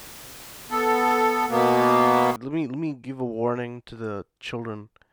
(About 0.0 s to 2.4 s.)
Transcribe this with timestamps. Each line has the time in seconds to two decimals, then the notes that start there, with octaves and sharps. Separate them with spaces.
0.70 B3 A4
1.49 B2 A#3 B3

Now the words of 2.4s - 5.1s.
Let me let me give a warning to the children.